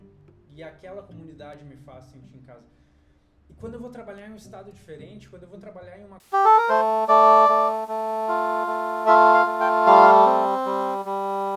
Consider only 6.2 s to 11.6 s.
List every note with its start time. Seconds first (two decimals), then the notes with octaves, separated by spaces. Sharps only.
6.33 G4
6.45 A4
6.57 A#4
6.69 A3 C5
7.08 A3 D5
7.49 A3
7.88 A3
8.29 F4
8.67 A3
9.07 F4 E5
9.34 F5
9.46 A3
9.60 G5
9.87 G3 F5
10.26 C4
10.66 G3
11.05 G3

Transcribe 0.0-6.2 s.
E aquela comunidade me faz sentir em casa. E quando eu vou trabalhar em um estado diferente, quando eu vou trabalhar em uma